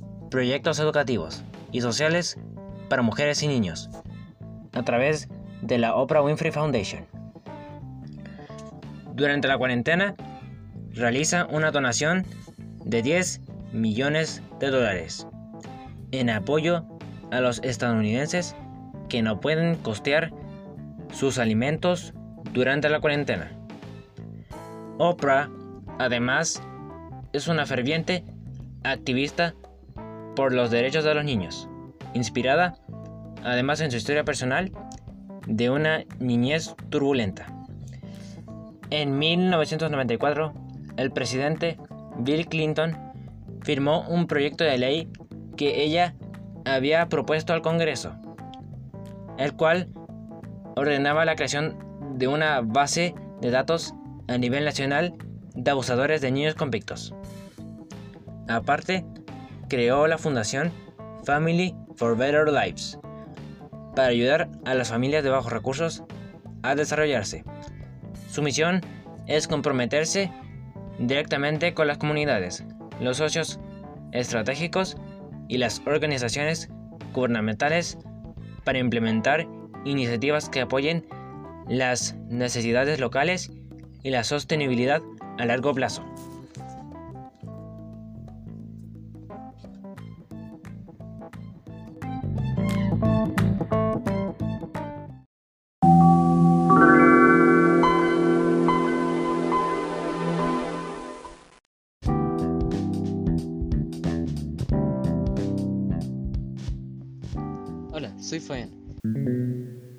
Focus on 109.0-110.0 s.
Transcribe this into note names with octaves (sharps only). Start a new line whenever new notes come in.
A2
C#3
B2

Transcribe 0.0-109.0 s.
proyectos educativos y sociales para mujeres y niños a través de la Oprah Winfrey Foundation. Durante la cuarentena, realiza una donación de 10 millones de dólares en apoyo a los estadounidenses que no pueden costear sus alimentos durante la cuarentena. Oprah, además, es una ferviente activista por los derechos de los niños, inspirada, además en su historia personal, de una niñez turbulenta. En 1994, el presidente Bill Clinton firmó un proyecto de ley que ella había propuesto al Congreso, el cual ordenaba la creación de una base de datos a nivel nacional de abusadores de niños convictos. Aparte, creó la fundación Family for Better Lives para ayudar a las familias de bajos recursos a desarrollarse. Su misión es comprometerse directamente con las comunidades, los socios estratégicos y las organizaciones gubernamentales para implementar iniciativas que apoyen las necesidades locales y la sostenibilidad a largo plazo. Hola, soy Fabián.